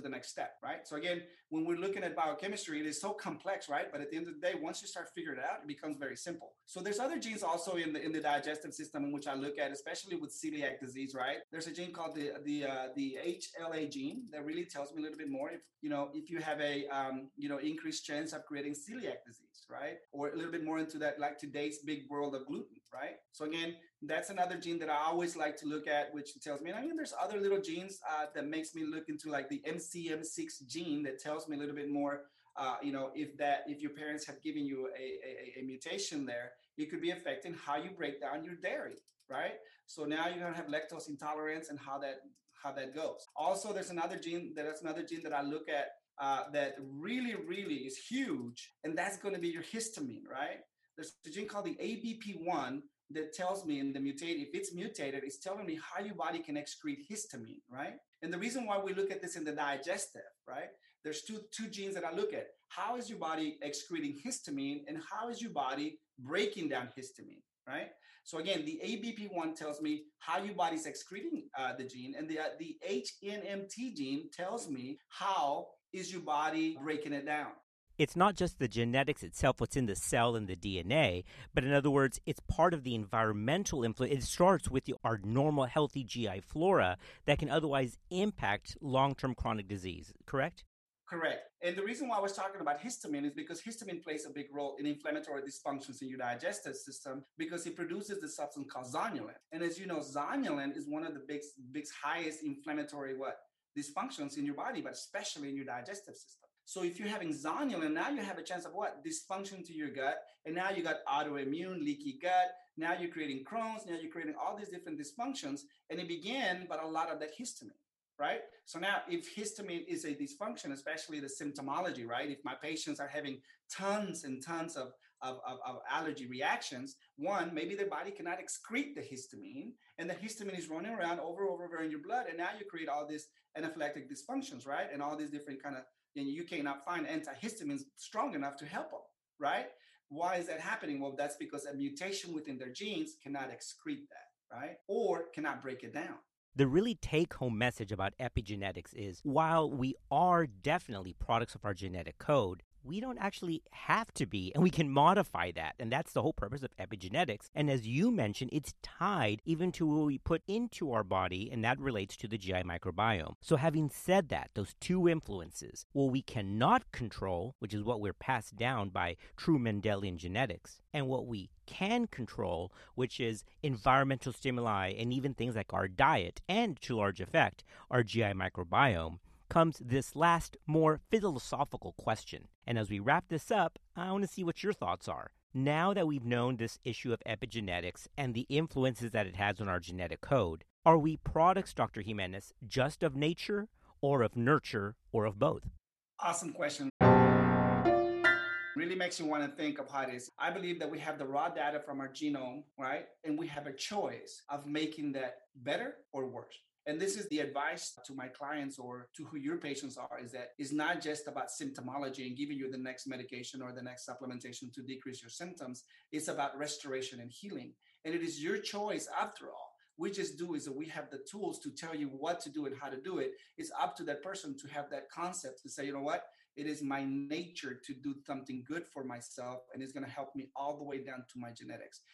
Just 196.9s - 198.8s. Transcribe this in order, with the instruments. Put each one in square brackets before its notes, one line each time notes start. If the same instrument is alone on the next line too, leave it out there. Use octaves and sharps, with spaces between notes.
[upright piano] F#1 B2 G4 C5 A5
F4 D5
F6 G6 A6 B6